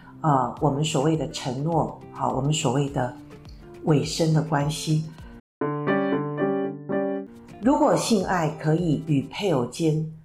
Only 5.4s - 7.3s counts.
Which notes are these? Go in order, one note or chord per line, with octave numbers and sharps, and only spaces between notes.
D3
G3 C#4 G4 D5
D3
G3 C#4 G4 D5
D3
G3 C#4 G4 D5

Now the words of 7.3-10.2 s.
如果性爱可以与配偶间